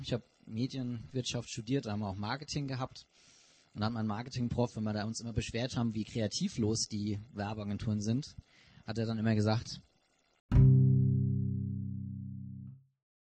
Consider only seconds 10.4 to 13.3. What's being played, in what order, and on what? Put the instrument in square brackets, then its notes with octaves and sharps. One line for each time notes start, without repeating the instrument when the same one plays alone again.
[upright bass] G2 C3